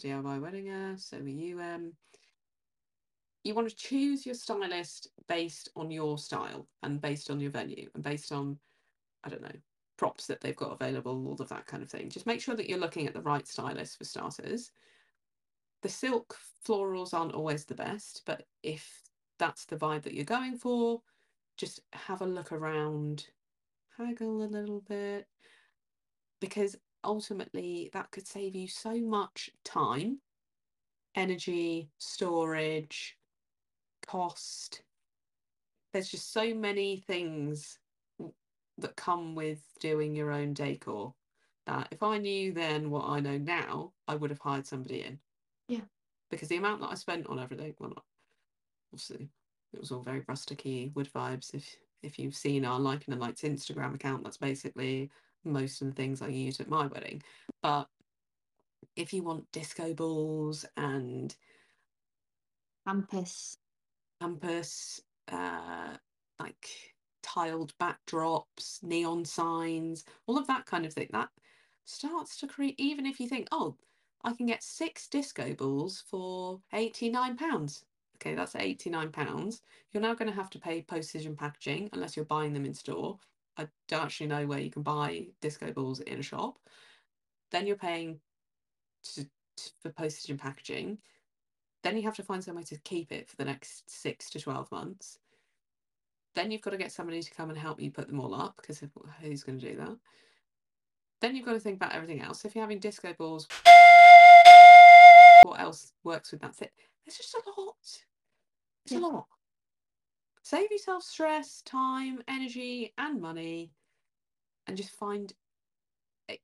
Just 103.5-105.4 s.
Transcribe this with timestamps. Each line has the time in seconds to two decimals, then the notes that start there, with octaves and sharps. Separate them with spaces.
103.66 F5
104.45 F5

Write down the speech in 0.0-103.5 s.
DIY weddinger, so were you. Um, you want to choose your stylist based on your style and based on your venue and based on, I don't know, props that they've got available, all of that kind of thing. Just make sure that you're looking at the right stylist for starters. The silk florals aren't always the best, but if that's the vibe that you're going for, just have a look around, haggle a little bit, because ultimately that could save you so much time, energy, storage, cost. There's just so many things that come with doing your own decor that if I knew then what I know now, I would have hired somebody in. Yeah. Because the amount that I spent on everything, well, not, obviously it was all very rusticy wood vibes. If if you've seen our Liking and Lights Instagram account, that's basically most of the things I used at my wedding. But if you want disco balls and campus, campus, uh, like tiled backdrops, neon signs, all of that kind of thing, that starts to create. Even if you think, oh, I can get six disco balls for eighty nine pounds. Okay, that's eighty nine pounds. You're now going to have to pay postage and packaging unless you're buying them in store. I don't actually know where you can buy disco balls in a shop. Then you're paying to, to, for postage and packaging. Then you have to find somewhere to keep it for the next six to 12 months. Then you've got to get somebody to come and help you put them all up because who's going to do that? Then you've got to think about everything else. If you're having disco balls,